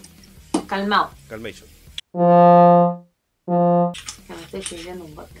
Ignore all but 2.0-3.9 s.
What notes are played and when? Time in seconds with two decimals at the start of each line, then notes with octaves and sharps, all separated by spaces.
2.16 F3
3.48 F3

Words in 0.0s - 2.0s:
Calmado. Calmation.